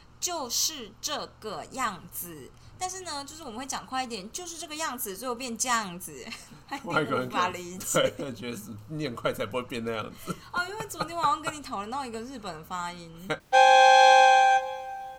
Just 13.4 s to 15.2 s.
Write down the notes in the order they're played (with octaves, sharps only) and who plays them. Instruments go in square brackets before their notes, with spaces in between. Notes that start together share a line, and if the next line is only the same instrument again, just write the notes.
[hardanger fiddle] C5 G#5 [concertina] G5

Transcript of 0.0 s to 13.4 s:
就是这个样子，但是呢，就是我们会讲快一点，就是这个样子，最后变这样子，外国人无法理解对，觉得是念快才不会变那样子。哦。因为昨天晚上跟你讨论到一个日本的发音，